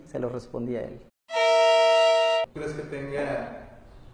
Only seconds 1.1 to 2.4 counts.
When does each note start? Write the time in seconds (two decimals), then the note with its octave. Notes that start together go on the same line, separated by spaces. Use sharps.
1.32 A#4 E5